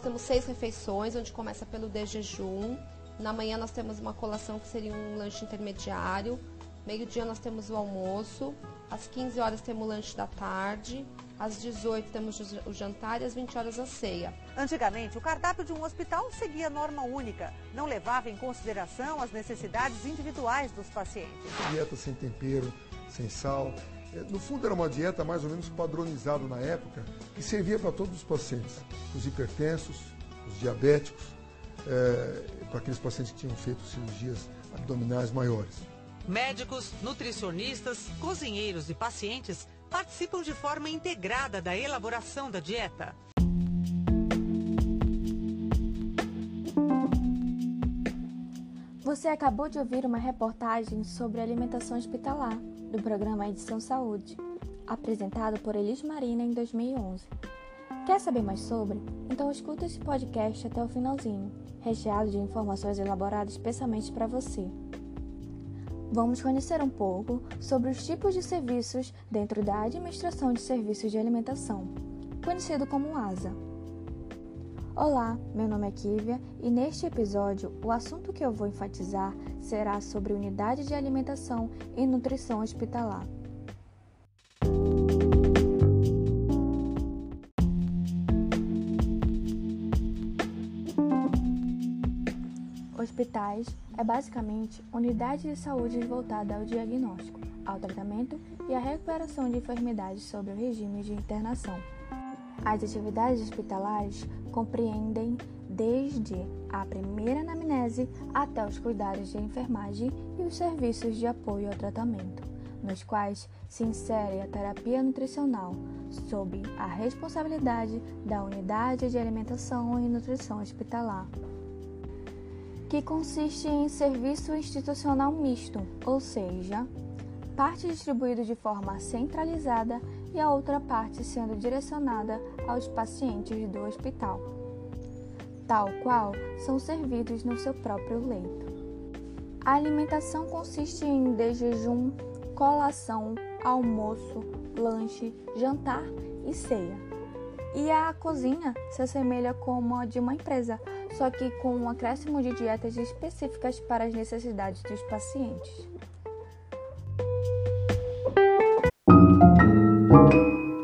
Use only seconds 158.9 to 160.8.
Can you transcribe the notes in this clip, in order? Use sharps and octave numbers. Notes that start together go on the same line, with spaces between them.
A#1 F#2 D#6
E1 F3 F5
A2 G#3 E6 A#6
C#2 D3 A#4 G#5 C6 D6
D#4 B4 D#7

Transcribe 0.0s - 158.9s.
temos seis refeições, onde começa pelo de jejum. Na manhã nós temos uma colação que seria um lanche intermediário. Meio-dia nós temos o almoço. Às 15 horas temos o lanche da tarde. Às 18 temos o jantar e às 20 horas a ceia. Antigamente, o cardápio de um hospital seguia norma única, não levava em consideração as necessidades individuais dos pacientes. Dieta sem tempero, sem sal. É, no fundo, era uma dieta mais ou menos padronizada na época, que servia para todos os pacientes, os hipertensos, os diabéticos, é, para aqueles pacientes que tinham feito cirurgias abdominais maiores. Médicos, nutricionistas, cozinheiros e pacientes participam de forma integrada da elaboração da dieta. Você acabou de ouvir uma reportagem sobre alimentação hospitalar do programa Edição Saúde, apresentado por Elis Marina em 2011. Quer saber mais sobre? Então escuta esse podcast até o finalzinho, recheado de informações elaboradas especialmente para você vamos conhecer um pouco sobre os tipos de serviços dentro da Administração de Serviços de Alimentação, conhecido como ASA. Olá, meu nome é Kívia e neste episódio o assunto que eu vou enfatizar será sobre unidade de alimentação e nutrição hospitalar. Hospitais é basicamente unidade de saúde voltada ao diagnóstico, ao tratamento e à recuperação de enfermidades sob o regime de internação. As atividades hospitalares compreendem desde a primeira anamnese até os cuidados de enfermagem e os serviços de apoio ao tratamento, nos quais se insere a terapia nutricional, sob a responsabilidade da unidade de alimentação e nutrição hospitalar que consiste em serviço institucional misto, ou seja, parte distribuída de forma centralizada e a outra parte sendo direcionada aos pacientes do hospital, tal qual são servidos no seu próprio leito. A alimentação consiste em desjejum, colação, almoço, lanche, jantar e ceia. E a cozinha se assemelha como a de uma empresa, só que com um acréscimo de dietas específicas para as necessidades dos pacientes.